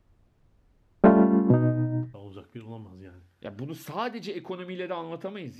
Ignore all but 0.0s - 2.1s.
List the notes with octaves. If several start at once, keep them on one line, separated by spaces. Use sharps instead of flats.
G3 A3 C#4 F4
B2 D#4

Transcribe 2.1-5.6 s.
Daha uzak bir olamaz yani. Ya bunu sadece ekonomiyle de anlatamayız.